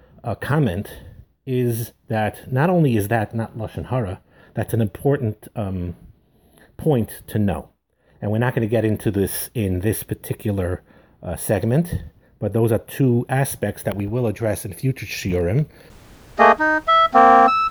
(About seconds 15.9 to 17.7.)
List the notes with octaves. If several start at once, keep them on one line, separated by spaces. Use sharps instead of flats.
A3 A#3 G#4 D#5
D#4
E5
A#3 C4
E6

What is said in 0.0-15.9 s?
uh, comment, is that not only is that not lashon hara, that's an important um, point to know, and we're not going to get into this in this particular uh, segment. But those are two aspects that we will address in future shiurim.